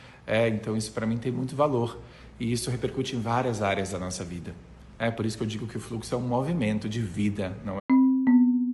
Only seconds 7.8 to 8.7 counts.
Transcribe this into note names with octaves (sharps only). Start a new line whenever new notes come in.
C4
B3